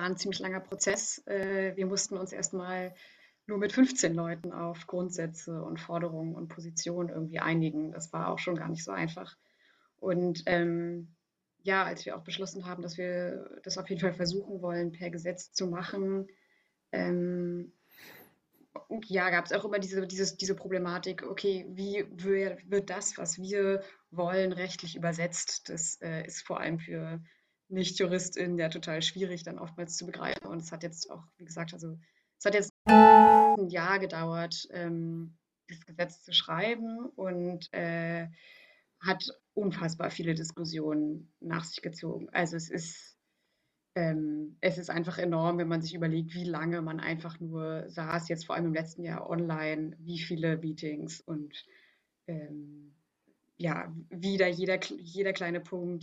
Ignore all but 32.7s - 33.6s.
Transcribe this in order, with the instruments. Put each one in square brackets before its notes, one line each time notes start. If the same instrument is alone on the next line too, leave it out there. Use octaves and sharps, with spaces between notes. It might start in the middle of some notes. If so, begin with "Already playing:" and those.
[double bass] A3 [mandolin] B4 A5 [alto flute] G#5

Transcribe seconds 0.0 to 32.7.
ein ziemlich langer Prozess. Äh, wir mussten uns erstmal nur mit 15 Leuten auf Grundsätze und Forderungen und Positionen irgendwie einigen. Das war auch schon gar nicht so einfach. Und ähm, ja, als wir auch beschlossen haben, dass wir das auf jeden Fall versuchen wollen, per Gesetz zu machen, ähm, ja, gab es auch immer diese, dieses, diese Problematik, okay, wie wird das, was wir wollen, rechtlich übersetzt? Das äh, ist vor allem für Nicht-JuristInnen ja total schwierig, dann oftmals zu begreifen. Und es hat jetzt auch, wie gesagt, also es hat jetzt